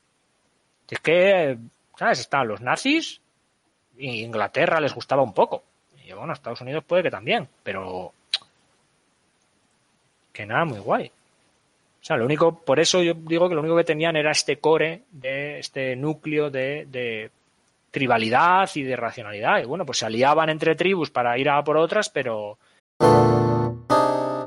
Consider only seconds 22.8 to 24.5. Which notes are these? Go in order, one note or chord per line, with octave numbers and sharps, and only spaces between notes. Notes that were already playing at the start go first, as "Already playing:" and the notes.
E2 A#2 D3 A3 B3 C6
C3 D4 D#4 G#4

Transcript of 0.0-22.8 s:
Es que, ¿sabes? Estaban los nazis y Inglaterra les gustaba un poco. Y bueno, Estados Unidos puede que también, pero que nada, muy guay. O sea, lo único, por eso yo digo que lo único que tenían era este core, de este núcleo de, de tribalidad y de racionalidad. Y bueno, pues se aliaban entre tribus para ir a por otras, pero,